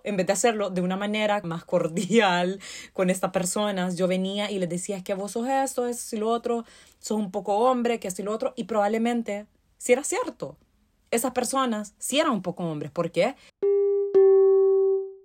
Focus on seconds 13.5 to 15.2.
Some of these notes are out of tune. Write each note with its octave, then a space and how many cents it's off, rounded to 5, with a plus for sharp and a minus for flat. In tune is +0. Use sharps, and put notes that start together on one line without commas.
G4 +40
G4 -20